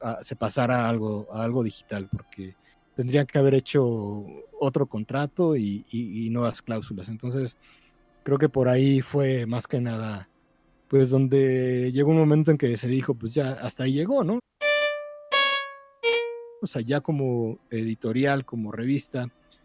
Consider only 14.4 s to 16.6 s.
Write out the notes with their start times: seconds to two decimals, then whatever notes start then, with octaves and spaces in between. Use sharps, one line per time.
14.62 D5
15.32 C#5
16.03 A#4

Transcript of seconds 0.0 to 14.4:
se pasara a algo, a algo digital, porque tendrían que haber hecho otro contrato y, nuevas cláusulas. Entonces, creo que por ahí fue más que nada, pues donde llegó un momento en que se dijo, pues ya hasta ahí llegó, ¿no?